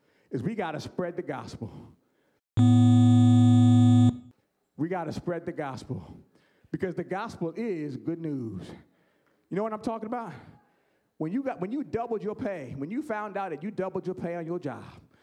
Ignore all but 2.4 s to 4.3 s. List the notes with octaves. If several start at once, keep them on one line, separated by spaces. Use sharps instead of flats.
A2 B3